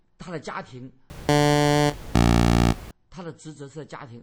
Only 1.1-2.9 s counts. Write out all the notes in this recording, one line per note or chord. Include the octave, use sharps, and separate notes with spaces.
D3
A#1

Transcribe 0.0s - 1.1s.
她的家庭，